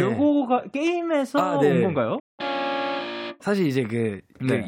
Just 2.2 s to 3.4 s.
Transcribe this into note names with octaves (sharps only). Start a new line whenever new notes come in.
C#4 D4 F4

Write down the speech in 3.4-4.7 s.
사실 이제 그, 그 네.